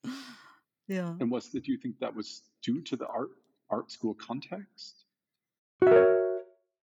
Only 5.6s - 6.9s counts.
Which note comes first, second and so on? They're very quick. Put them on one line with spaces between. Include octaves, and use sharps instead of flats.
F#4 E5 A#4 C#5